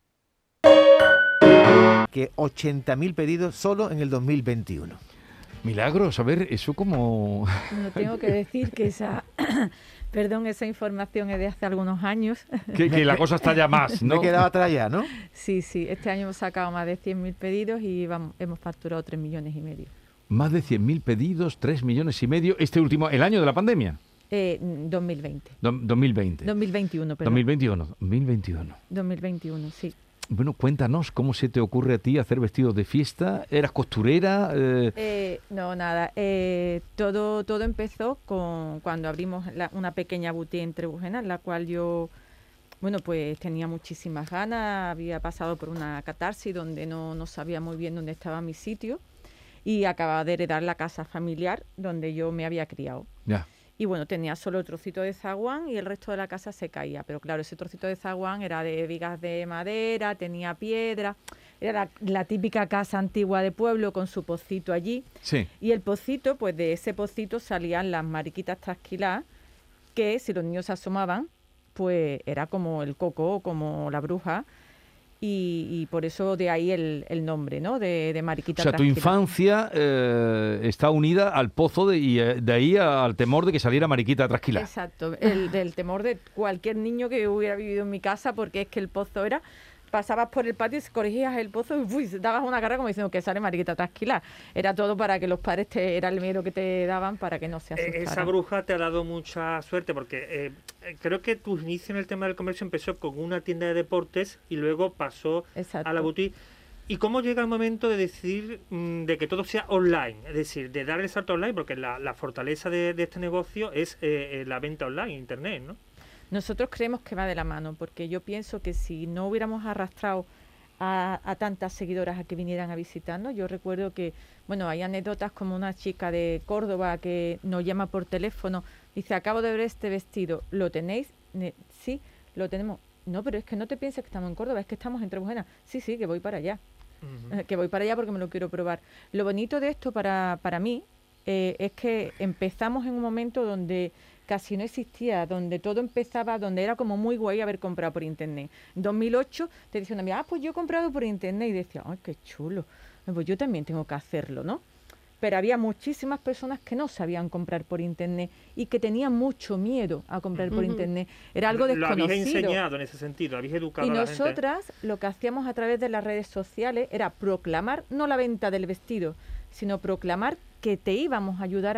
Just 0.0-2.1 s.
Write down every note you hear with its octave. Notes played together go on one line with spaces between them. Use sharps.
D#4 C#5
F#6
G#2 D#3 F#3 G#3
A2 F#3 A3